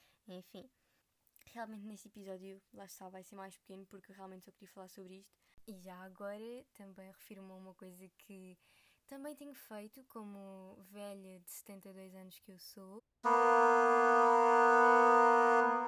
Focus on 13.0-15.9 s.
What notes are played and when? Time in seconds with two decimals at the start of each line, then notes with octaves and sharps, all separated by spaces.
13.25 A#3 B3